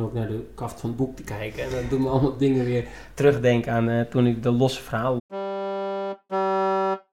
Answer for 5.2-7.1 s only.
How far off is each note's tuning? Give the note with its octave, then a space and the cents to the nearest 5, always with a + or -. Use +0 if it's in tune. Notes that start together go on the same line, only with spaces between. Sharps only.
G3 +0
G3 -35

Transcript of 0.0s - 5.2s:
ook naar de kaft van het boek te kijken. En dan doen we allemaal dingen weer terugdenken aan uh, toen ik de losse verhalen